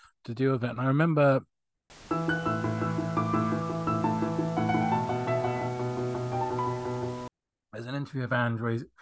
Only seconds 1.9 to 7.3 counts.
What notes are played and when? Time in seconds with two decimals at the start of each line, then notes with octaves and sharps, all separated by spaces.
2.11 E3 E6
2.28 E3 F#6
2.46 A2 E6
2.64 A2
2.81 E3 E6
2.98 E3
3.16 A2 D6
3.33 A2 E6
3.52 E3
3.70 E3
3.87 A2 E6
4.04 A2 A5
4.22 E3
4.39 E3
4.57 A2 F#5
4.69 F#5
4.74 A2
4.81 G5
4.91 B2 A5
5.09 B2 F#5
5.27 B2 E5
5.44 B2 F#5
5.61 B2
5.79 B2
5.97 B2
6.15 B2
6.32 B2 G5
6.41 A5
6.50 B2
6.59 B5
6.67 B2
6.85 B2
7.02 B2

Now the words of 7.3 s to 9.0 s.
there's an interview of Andrew